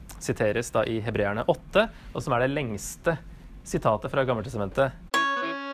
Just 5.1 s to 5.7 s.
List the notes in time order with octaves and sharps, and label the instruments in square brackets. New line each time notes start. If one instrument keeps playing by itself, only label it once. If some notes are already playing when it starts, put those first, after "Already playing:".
[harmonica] E3 C#4 [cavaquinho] C#5
[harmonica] B3
E3 C#4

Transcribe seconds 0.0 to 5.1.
siteres da i Hebreerne 8, og som er det lengste sitatet fra Gammeltestamentet